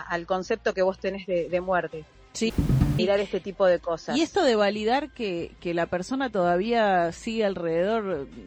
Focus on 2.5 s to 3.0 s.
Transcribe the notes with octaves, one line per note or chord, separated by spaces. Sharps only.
D3
C3
D3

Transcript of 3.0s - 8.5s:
mirar este tipo de cosas. Y esto de validar que, que la persona todavía sigue alrededor